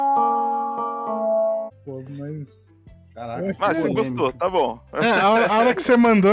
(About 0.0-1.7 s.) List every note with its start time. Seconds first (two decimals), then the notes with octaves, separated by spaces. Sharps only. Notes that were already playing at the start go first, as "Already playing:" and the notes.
Already playing: C#4
0.16 A#3
0.77 A#3
1.07 A3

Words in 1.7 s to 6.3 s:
Pô, mas. Caraca. mas você gostou, tá bom. É, a, hora- a hora que você mandou,